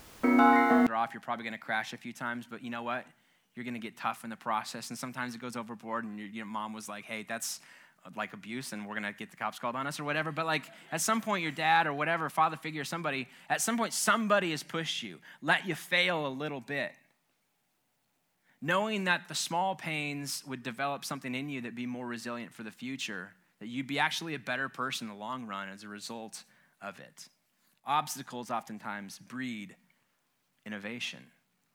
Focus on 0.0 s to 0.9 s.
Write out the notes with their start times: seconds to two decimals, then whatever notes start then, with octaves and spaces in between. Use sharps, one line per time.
0.23 B3 C#4 F4 A#4 C#7
0.39 F5 G#5 C6 E6 F#6
0.53 A#6 C7
0.69 B3 A#4 E5 F#5